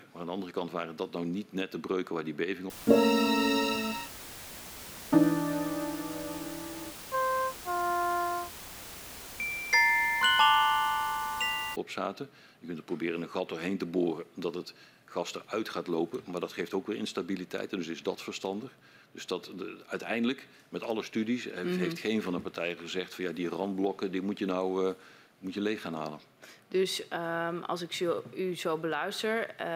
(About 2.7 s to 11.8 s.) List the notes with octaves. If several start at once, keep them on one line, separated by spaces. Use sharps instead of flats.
A3 A#3 C#4 C#5 A#5 E6
E3 D4 D#4
C5
F4
D7
A#5 A6 C7
C6 F#6 F#7 G7
A5 D6 F7 G7
B6 F7